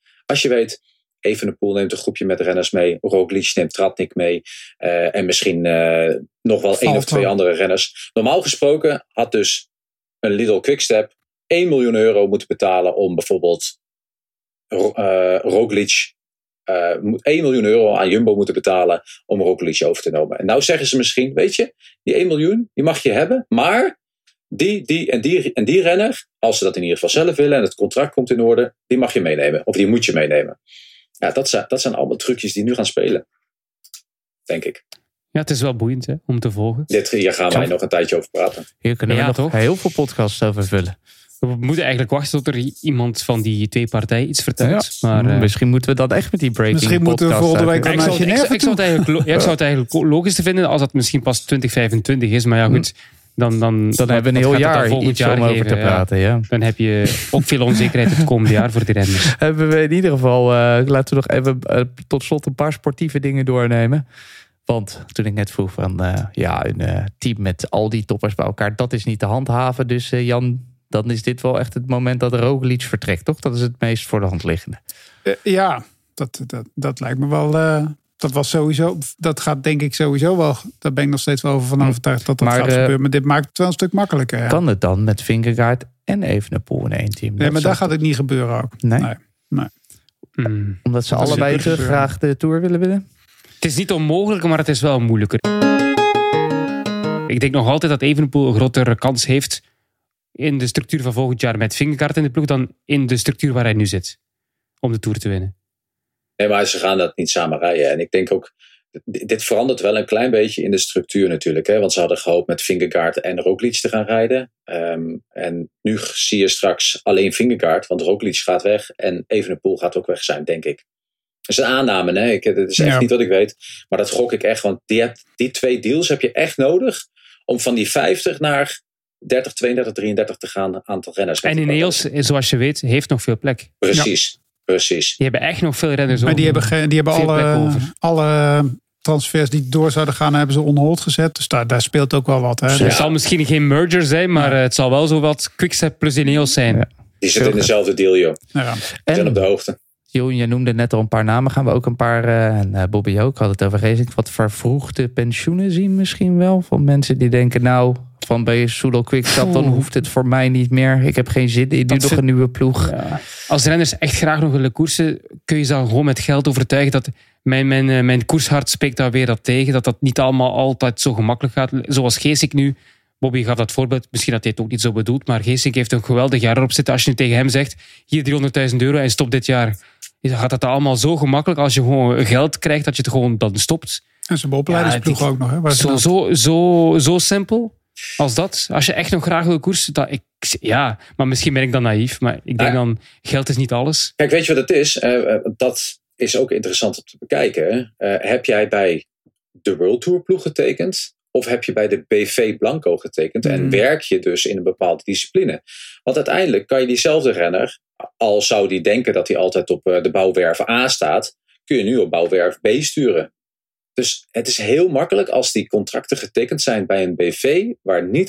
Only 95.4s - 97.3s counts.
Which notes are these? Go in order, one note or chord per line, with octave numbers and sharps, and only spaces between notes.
G#3
C#4
G#4
G#4
G#4
D#3
C#4
G#3
G#3
D#3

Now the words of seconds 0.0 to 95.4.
als je weet, Evenepoel neemt een groepje met renners mee. Roglic neemt Tratnik mee. eh, en misschien eh, nog wel één of twee andere renners. Normaal gesproken had dus een Lidl Quickstep 1 miljoen euro moeten betalen om bijvoorbeeld eh, Roglic eh, moet 1 miljoen euro aan Jumbo moeten betalen om Roglic over te nemen. En nou zeggen ze misschien, weet je, die 1 miljoen, die mag je hebben, maar die, die en die en die renner, als ze dat in ieder geval zelf willen en het contract komt in orde, die mag je meenemen. Of die moet je meenemen. Ja, dat zijn, dat zijn allemaal trucjes die nu gaan spelen. Denk ik. Ja, het is wel boeiend hè, om te volgen. Dit, hier gaan wij nog een tijdje over praten. Hier kunnen we Ja, nog toch? heel veel podcasts over vullen. We moeten eigenlijk wachten tot er iemand van die twee partijen iets vertelt. Maar, eh, Misschien moeten we dat echt met die breaking Misschien moeten we podcast volgende week ik, naar zou, het- ik, Genève zou- ik zou het eigenlijk, ik zou het eigenlijk logisch te vinden als dat misschien pas 2025 is. Maar ja, goed. Dan, dan, Dan hebben we een heel jaar volgend iets jaar om over geven, te praten. Ja. Dan heb je ook veel onzekerheid het komende jaar voor die renners. Hebben we in ieder geval, eh, laten we nog even eh, tot slot een paar sportieve dingen doornemen. Want toen ik net vroeg van, eh, ja, een eh, team met al die toppers bij elkaar, dat is niet te handhaven. Dus eh, Jan, dan is dit wel echt het moment dat Roglic vertrekt, toch? Dat is het meest voor de hand liggende. Ja, dat, dat, dat lijkt me wel. Dat was sowieso. Dat gaat denk ik sowieso wel. Daar ben ik nog steeds wel over van overtuigd dat dat Maar, gaat eh, gebeuren. Maar dit maakt het wel een stuk makkelijker. Ja. Kan het dan met Vingegaard en Evenepoel in één team? nee, Dat maar daar gaat het niet gebeuren ook. Nee? Nee. Hmm. Omdat ze Dat allebei te graag de Tour willen winnen? Het is niet onmogelijk, maar het is wel moeilijker.